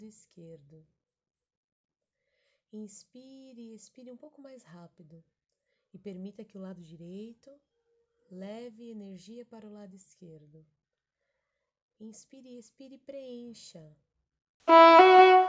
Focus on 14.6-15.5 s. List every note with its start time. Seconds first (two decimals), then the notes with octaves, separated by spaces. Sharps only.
14.70 E4
14.99 F#4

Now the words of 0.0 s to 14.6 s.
esquerdo. Inspire e expire um pouco mais rápido e permita que o lado direito leve energia para o lado esquerdo. Inspire e expire e preencha